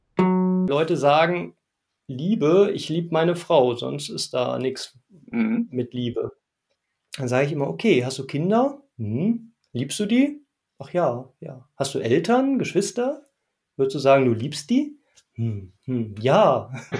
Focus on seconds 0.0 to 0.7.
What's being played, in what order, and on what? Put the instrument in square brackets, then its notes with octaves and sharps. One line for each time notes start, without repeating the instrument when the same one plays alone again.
[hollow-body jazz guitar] F#3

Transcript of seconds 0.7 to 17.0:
Leute sagen, Liebe, ich liebe meine Frau, sonst ist da nichts mhm. mit Liebe. Dann sage ich immer, okay, hast du Kinder? Hm. Liebst du die? Ach ja, ja. Hast du Eltern, Geschwister? Würdest du sagen, du liebst die? Hm, hm, ja.